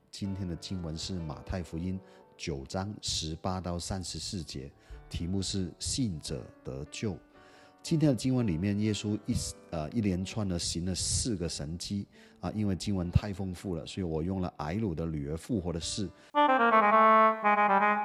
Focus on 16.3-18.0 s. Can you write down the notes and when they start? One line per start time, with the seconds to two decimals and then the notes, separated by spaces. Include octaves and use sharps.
16.36 D4
16.48 C4
16.59 A#3
16.72 A3
16.81 G#3
16.91 A3
17.44 G#3
17.56 G#3
17.68 G3
17.80 G#3